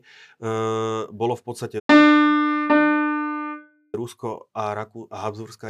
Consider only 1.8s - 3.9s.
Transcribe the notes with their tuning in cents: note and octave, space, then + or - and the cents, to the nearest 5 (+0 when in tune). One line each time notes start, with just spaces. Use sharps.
D4 +30
D4 +35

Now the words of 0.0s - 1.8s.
uh, bolo v podstate